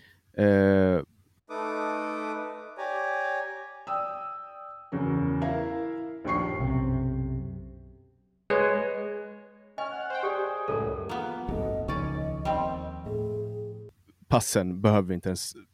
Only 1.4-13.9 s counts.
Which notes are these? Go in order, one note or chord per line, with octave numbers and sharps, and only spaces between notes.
A3 D#4 A4 B4 D6 D#6
G4 C#5 D5 G#5 A#5
D5 G5 D#6 E6
E2 C#3 F#3 A#4
E4 A#4 E5 F5
A#1 D#2 C#6 C7
B1 F#2 C3
G#3 B4 C#5
C#4 D#5 G#5 F6
F#5
C5 G5
G4 G#4 D5
C#2 F#2 A2 A4 A#4
F#3 A#3 B3 F4
A#1 F2 G#2 C4 F#4 A4 D#5
D#1 C#2 D#3 F3 C#4 D5 D#5 C#6
D#2 G3 C4
A2 G#4